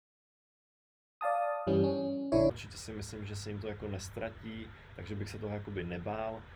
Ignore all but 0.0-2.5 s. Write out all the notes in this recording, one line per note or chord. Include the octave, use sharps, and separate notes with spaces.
D5 F5 A5 D#6
G2 E3 G3 C#4
C#4
A#1 D3 D4 E4 C#5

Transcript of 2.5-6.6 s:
Určitě si myslím, že se jim to jako nestratí, takže bych se toho jakoby nebál